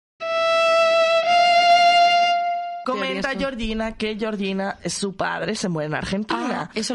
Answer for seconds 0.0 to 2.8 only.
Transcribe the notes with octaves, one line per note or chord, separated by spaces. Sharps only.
E5
F5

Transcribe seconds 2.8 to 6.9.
comenta son- Georgina que Georgina, su padre, se muere en Argentina. Ah, eso